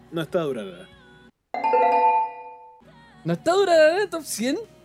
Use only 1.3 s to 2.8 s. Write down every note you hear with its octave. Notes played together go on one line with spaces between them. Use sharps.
F#5
A5
B4
F5
A5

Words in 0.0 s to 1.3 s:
No está dura. la verdad.